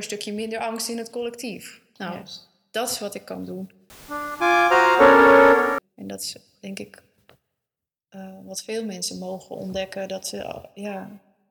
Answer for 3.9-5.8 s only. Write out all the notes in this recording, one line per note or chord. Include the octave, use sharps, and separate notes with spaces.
D4
F4 G#5 D6
F#4 C5 A#5 D#6 F6
B3 C#4 D4 A4 A#4 C#5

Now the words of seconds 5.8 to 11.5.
En dat is denk ik eh, wat veel mensen mogen ontdekken. Dat ze, uh, ja,